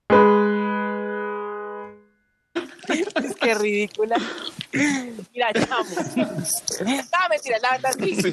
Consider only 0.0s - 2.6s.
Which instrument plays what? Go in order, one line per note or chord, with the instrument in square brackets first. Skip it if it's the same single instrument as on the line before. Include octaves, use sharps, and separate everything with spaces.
[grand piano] G#3 B4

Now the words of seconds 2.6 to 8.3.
es que ridícula. Mira, chamo. No, mentira, la verdad sí.